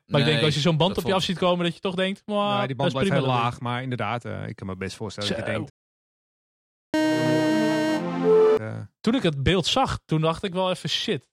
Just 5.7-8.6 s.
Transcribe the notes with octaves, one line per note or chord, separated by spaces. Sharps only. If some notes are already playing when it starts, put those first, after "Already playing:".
B2 D#3 D#4
A3
F3 C4
B3 A4 D5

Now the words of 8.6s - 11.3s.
eh, Toen ik het beeld zag, toen dacht ik wel even shit.